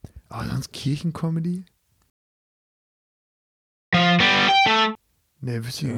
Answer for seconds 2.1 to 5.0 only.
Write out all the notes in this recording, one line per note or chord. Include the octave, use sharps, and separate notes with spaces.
F3
G3 B3
G5
A3